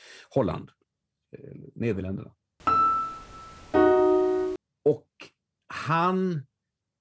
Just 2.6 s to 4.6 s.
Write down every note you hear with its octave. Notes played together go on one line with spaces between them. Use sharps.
E6
D#4 F#4